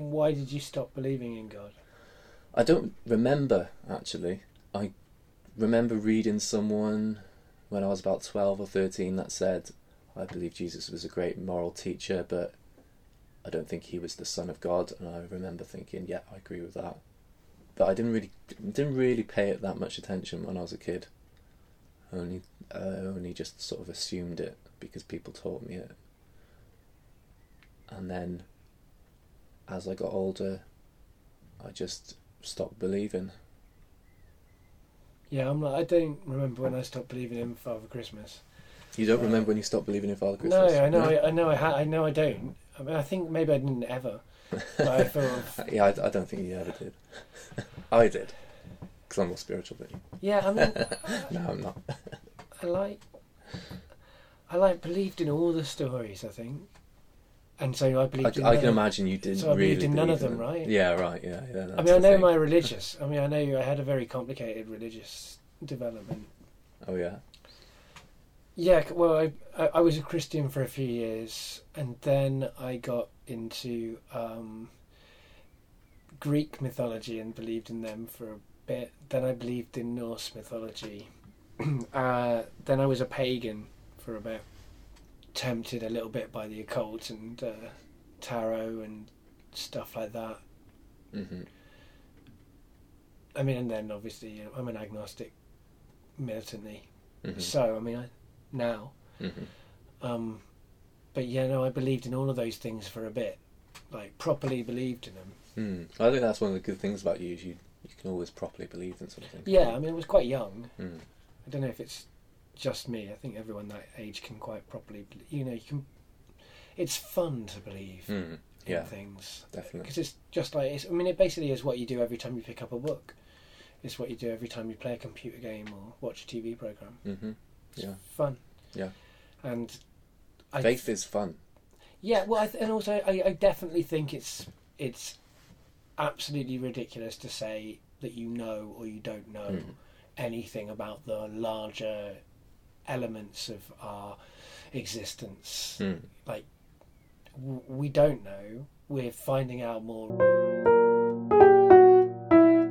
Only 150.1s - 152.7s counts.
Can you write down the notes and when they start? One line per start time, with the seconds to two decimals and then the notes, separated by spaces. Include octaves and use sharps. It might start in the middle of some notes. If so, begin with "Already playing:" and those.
Already playing: A#2 F#3
150.20 C5
150.66 A#4
151.31 G#4
151.40 G4
151.70 F#4
152.31 E4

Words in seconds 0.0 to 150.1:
mm, Why did you stop believing in God? i don't remember actually i remember reading someone when i was about 12 or 13 that said i believe jesus was a great moral teacher but i don't think he was the son of god and i remember thinking yeah i agree with that but i didn't really didn't really pay it that much attention when i was a kid only I only just sort of assumed it because people taught me it. And then as I got older, I just stopped believing? Yeah, I'm not. I don't remember when I stopped believing in Father Christmas. You don't Uh, remember when you stopped believing in Father Christmas? No, I know. I, I know. I, ha- I know. I don't. I mean, I think maybe I didn't ever. I yeah, I, I don't think you ever did. I did, because I'm more spiritual than you. yeah. I mean, No, I'm not. I like. I like believed in all the stories. I think, and so I I, believed. in I can imagine you didn't So I really believed in none of believe them, right? Yeah, right. Yeah, yeah. I mean, I know thing. my religious. I mean, I know I had a very complicated religious development. Oh yeah. Yeah, well, I, I I was a Christian for a few years, and then I got into um, Greek mythology and believed in them for a bit. Then I believed in Norse mythology. uh, then I was a pagan for a bit, tempted a little bit by the occult and uh, tarot and stuff like that. hmm I mean, and then obviously you know, I'm an agnostic militantly. hmm So I mean, I, now. hmm Um, but yeah, no, I believed in all of those things for a bit, like properly believed in them. Mm. I think that's one of the good things about you. Is you you can always properly believe in something. Yeah, I mean, I was quite young. Mm. I don't know if it's just me. I think everyone that age can quite properly, you know, you can. It's fun to believe Mm. in things definitely. because it's just like it's, I mean, it basically is what you do every time you pick up a book. It's what you do every time you play a computer game or watch a TV program. hmm It's Yeah. fun. Yeah. And I Faith is fun. Yeah, well, I th- and also I, I definitely think it's it's absolutely ridiculous to say that you know or you don't know Mm. anything about the larger elements of our existence. Mm. Like w- we don't know. We're finding out more